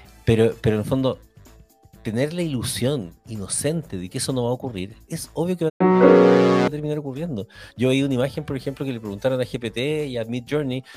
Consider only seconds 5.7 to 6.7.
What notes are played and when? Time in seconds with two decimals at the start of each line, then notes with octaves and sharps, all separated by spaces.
5.80 B2 F#3
6.01 A#3 C#4 G#4 B4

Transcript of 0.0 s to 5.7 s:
pero, pero en el fondo, tener la ilusión inocente de que eso no va a ocurrir, es obvio que va